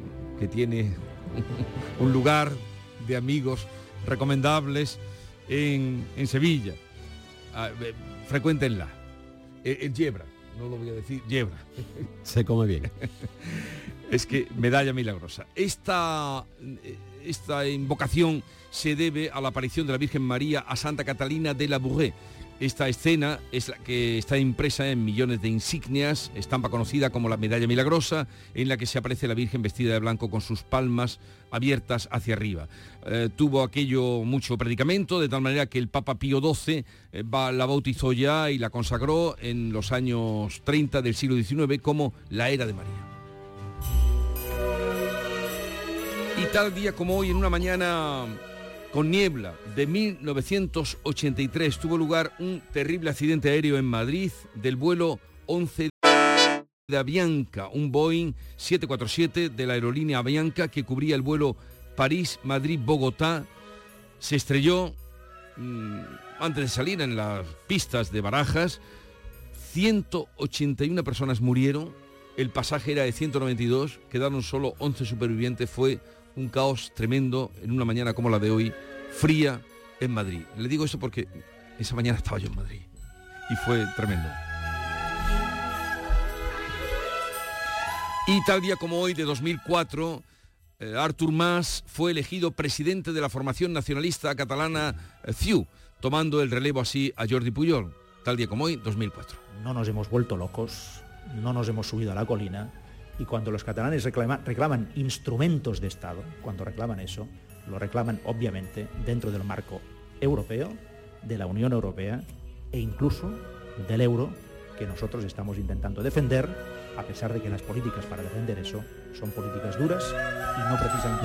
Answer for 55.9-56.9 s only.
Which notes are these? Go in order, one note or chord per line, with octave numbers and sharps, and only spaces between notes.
D3 A3 E4 B4
B4